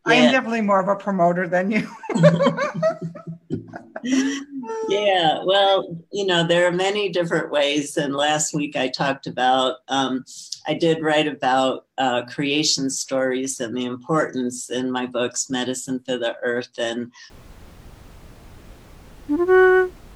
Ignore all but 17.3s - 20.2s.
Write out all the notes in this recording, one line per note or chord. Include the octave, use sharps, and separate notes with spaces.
D4
F4
F#4